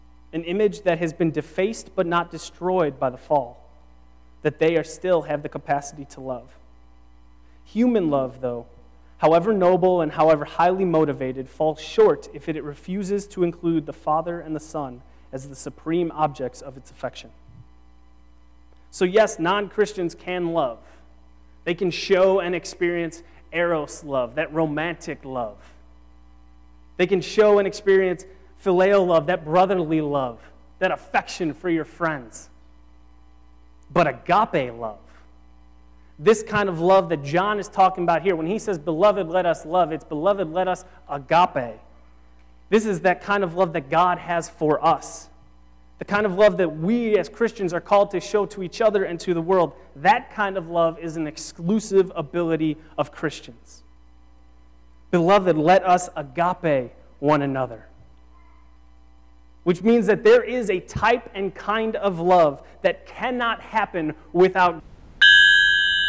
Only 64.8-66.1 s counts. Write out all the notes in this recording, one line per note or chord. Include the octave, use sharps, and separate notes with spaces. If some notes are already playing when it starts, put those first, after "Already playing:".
G6 G#6 F#7 G7